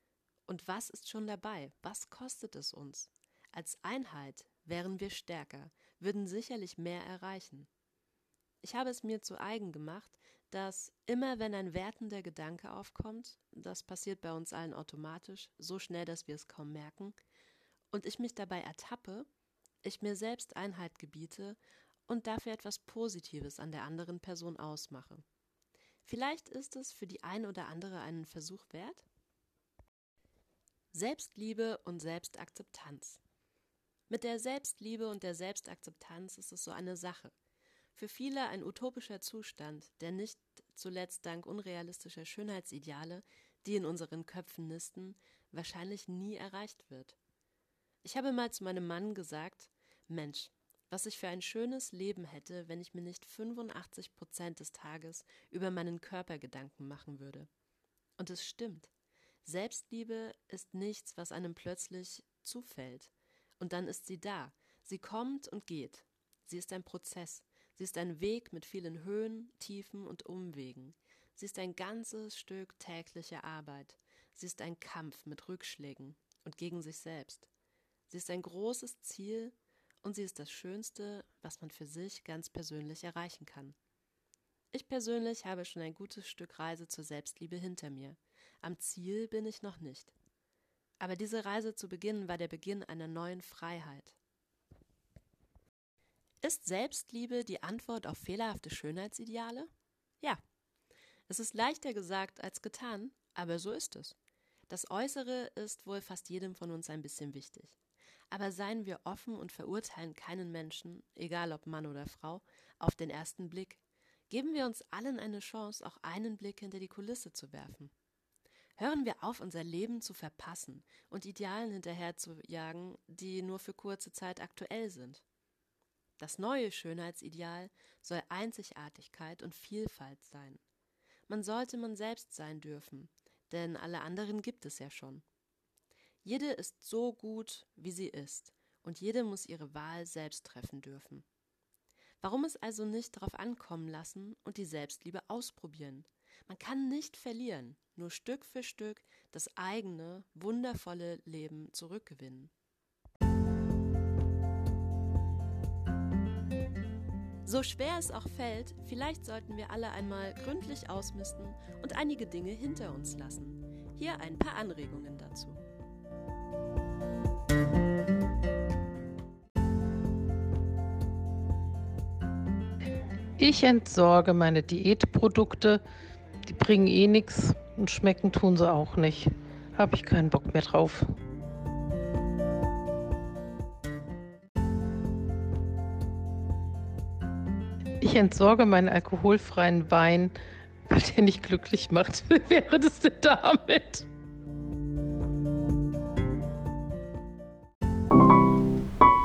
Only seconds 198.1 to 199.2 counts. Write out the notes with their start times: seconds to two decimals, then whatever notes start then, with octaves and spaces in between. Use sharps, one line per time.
198.11 C3 E3 G3 C#6
198.20 C6
198.30 B5 C#6
199.01 B5 C#6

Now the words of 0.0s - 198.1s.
Und was ist schon dabei? Was kostet es uns? Als Einheit wären wir stärker, würden sicherlich mehr erreichen. Ich habe es mir zu eigen gemacht, dass immer wenn ein wertender Gedanke aufkommt, das passiert bei uns allen automatisch, so schnell, dass wir es kaum merken, und ich mich dabei ertappe, ich mir selbst Einheit gebiete und dafür etwas Positives an der anderen Person ausmache. Vielleicht ist es für die ein oder andere einen Versuch wert? Selbstliebe und Selbstakzeptanz. Mit der Selbstliebe und der Selbstakzeptanz ist es so eine Sache. Für viele ein utopischer Zustand, der nicht zuletzt dank unrealistischer Schönheitsideale, die in unseren Köpfen nisten, wahrscheinlich nie erreicht wird. Ich habe mal zu meinem Mann gesagt, Mensch, was ich für ein schönes Leben hätte, wenn ich mir nicht 85 Prozent des Tages über meinen Körper Gedanken machen würde. Und es stimmt. Selbstliebe ist nichts, was einem plötzlich zufällt. Und dann ist sie da. Sie kommt und geht. Sie ist ein Prozess. Sie ist ein Weg mit vielen Höhen, Tiefen und Umwegen. Sie ist ein ganzes Stück tägliche Arbeit. Sie ist ein Kampf mit Rückschlägen und gegen sich selbst. Sie ist ein großes Ziel, und sie ist das Schönste, was man für sich ganz persönlich erreichen kann. Ich persönlich habe schon ein gutes Stück Reise zur Selbstliebe hinter mir. Am Ziel bin ich noch nicht. Aber diese Reise zu beginnen war der Beginn einer neuen Freiheit. Ist Selbstliebe die Antwort auf fehlerhafte Schönheitsideale? Ja. Es ist leichter gesagt als getan, aber so ist es. Das Äußere ist wohl fast jedem von uns ein bisschen wichtig. Aber seien wir offen und verurteilen keinen Menschen, egal ob Mann oder Frau, auf den ersten Blick. Geben wir uns allen eine Chance, auch einen Blick hinter die Kulisse zu werfen. Hören wir auf, unser Leben zu verpassen und Idealen hinterherzujagen, die nur für kurze Zeit aktuell sind. Das neue Schönheitsideal soll Einzigartigkeit und Vielfalt sein. Man sollte man selbst sein dürfen, denn alle anderen gibt es ja schon. Jede ist so gut, wie sie ist, und jede muss ihre Wahl selbst treffen dürfen. Warum es also nicht darauf ankommen lassen und die Selbstliebe ausprobieren? Man kann nicht verlieren nur Stück für Stück das eigene, wundervolle Leben zurückgewinnen. So schwer es auch fällt, vielleicht sollten wir alle einmal gründlich ausmisten und einige Dinge hinter uns lassen. Hier ein paar Anregungen dazu. Ich entsorge meine Diätprodukte, die bringen eh nichts und schmecken tun sie auch nicht. Habe ich keinen Bock mehr drauf. Ich entsorge meinen alkoholfreien Wein, weil der nicht glücklich macht. Wie wäre das denn damit?